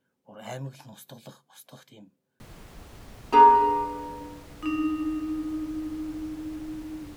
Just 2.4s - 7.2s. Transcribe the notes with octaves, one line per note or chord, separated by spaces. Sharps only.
D4 G#4 B4 A#5
D4 D#4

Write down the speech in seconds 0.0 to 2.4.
аймаг л устгалах устгах тийм